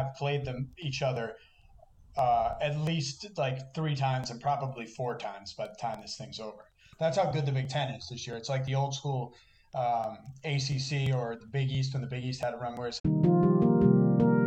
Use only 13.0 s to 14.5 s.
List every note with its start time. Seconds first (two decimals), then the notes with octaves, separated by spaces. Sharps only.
13.04 C3 D#3 G3 A#3 D#4
13.23 F3 F4
13.43 G3 G4
13.62 A#3 A#4
13.81 C3 D#3 G3 A#3 G4
14.20 A#3 A#4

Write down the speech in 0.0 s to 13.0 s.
have played them each other uh, at least like three times and probably four times by the time this thing's over. That's how good the Big Ten is this year. It's like the old school um, ACC or the Big East when the Big East had a run, where it's